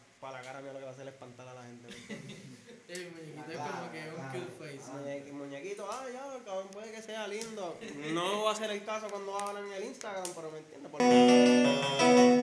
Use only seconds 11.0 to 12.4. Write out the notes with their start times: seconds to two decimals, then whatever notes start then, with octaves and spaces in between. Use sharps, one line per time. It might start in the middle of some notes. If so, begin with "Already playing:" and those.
Already playing: B3 F#4
11.11 B2
11.28 D4
11.46 D4
11.65 C#3
11.83 C#3
11.99 B3 E4
12.17 F#4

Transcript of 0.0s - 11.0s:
para la cara mía lo que va a hacer es espantar a la gente. El muñequito es Claro, como que un claro. cute face. Muñequi- muñequito, ah, ya, cabrón, puede que sea lindo. No va a ser el caso cuando hablan en el Instagram, pero me entiendes, por